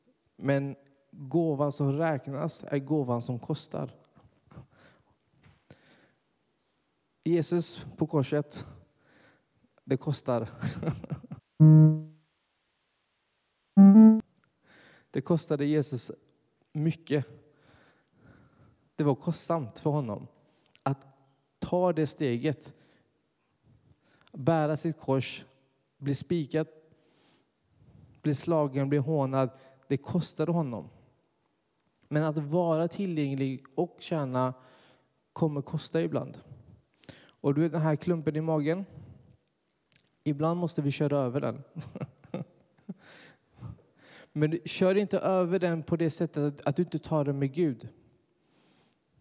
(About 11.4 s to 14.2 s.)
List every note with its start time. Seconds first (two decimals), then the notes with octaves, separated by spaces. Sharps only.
11.60 D#3
13.77 G3
13.94 A3